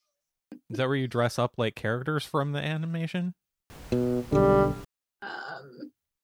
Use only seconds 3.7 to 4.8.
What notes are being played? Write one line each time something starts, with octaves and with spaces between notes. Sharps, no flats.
B2
B1 D3 G3